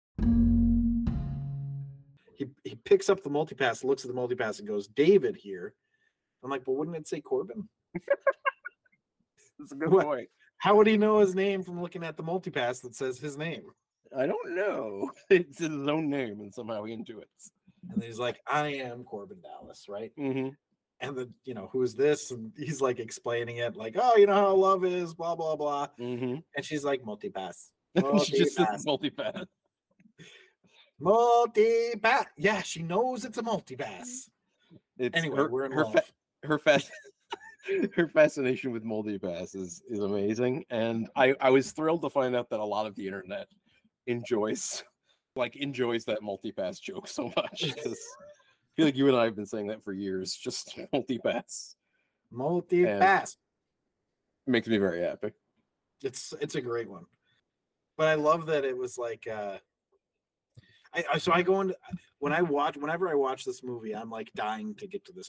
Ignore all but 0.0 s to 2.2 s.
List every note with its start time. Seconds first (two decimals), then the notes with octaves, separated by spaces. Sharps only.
0.19 F1 A#3
1.07 C#3